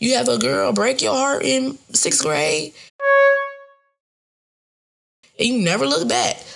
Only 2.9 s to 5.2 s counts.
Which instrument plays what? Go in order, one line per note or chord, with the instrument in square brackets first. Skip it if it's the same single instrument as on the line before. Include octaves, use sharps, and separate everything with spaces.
[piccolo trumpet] C#5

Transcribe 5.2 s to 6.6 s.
and you never look back.